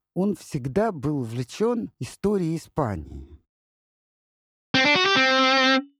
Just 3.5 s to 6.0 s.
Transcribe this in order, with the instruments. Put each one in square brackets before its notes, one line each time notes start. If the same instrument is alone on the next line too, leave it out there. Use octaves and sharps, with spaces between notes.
[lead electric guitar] C4
D4
F#4
G4
C4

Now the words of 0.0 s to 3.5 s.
Он всегда был увлечен историей Испании.